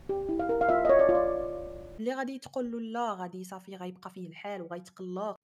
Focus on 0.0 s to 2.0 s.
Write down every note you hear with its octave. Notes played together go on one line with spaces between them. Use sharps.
G4
E4
F5
A#4
F5
F4 E5
D#5
C#5
D5
F4
D5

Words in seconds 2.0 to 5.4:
اللي غادي تقول له لا غادي صافي غيبقى فيه الحال وغيتقلق.